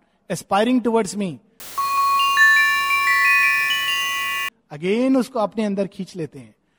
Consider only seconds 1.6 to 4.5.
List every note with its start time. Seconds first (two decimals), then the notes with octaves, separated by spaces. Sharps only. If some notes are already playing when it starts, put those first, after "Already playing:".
1.78 C#6
1.97 C#6
2.19 F7
2.37 A6
2.56 D7
2.90 D7
3.07 B6
3.25 D#7
3.43 D7
3.70 F#7
3.88 F7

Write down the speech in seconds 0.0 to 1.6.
aspiring towards me